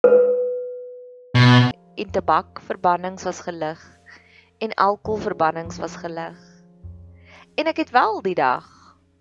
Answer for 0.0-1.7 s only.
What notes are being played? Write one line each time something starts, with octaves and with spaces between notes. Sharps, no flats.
B4
B2